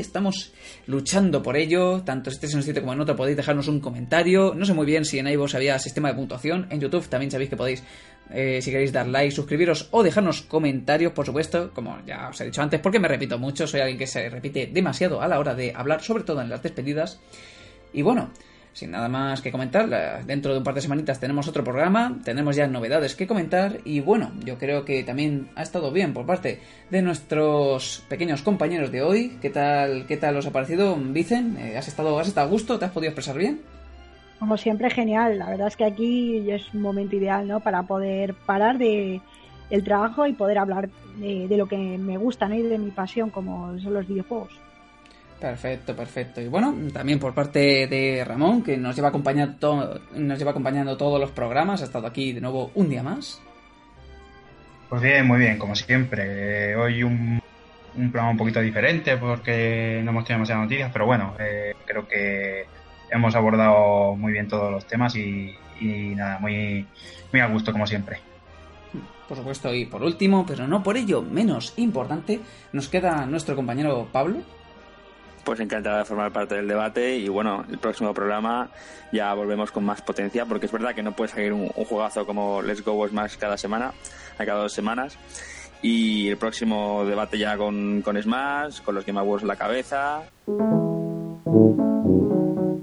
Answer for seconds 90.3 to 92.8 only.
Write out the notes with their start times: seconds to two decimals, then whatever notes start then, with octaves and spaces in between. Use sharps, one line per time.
90.48 G#3
90.59 A3
90.71 E3 G#3
91.46 E3
91.52 A2 D#3 F#3
91.78 A3 C#4
92.04 F#2 C3 D#3
92.21 G#3
92.30 D#3 F#3
92.57 D#3 F#3